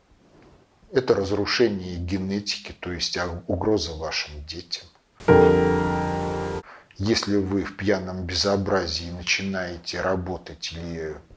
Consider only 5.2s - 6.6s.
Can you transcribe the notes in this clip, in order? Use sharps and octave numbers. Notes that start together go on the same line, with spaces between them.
F2 D3 G3 A#4